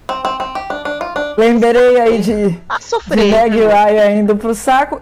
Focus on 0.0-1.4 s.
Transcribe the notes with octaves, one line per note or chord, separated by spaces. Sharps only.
C4
C4
C4
G4
D4
D4
F4
D4